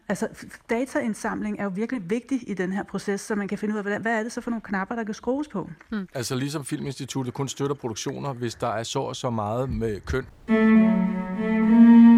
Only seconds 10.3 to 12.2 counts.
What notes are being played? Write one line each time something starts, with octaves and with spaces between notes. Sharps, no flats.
A3
F#3
F#3
A3
A#3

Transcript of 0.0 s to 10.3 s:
Altså, dataindsamling er jo virkelig vigtig i den her proces, så man kan finde ud af, hvad, hvad er det så for nogle knapper, der kan skrues på. Hmm. Altså, ligesom Filminstituttet kun støtter produktioner, hvis der er så og så meget med køn,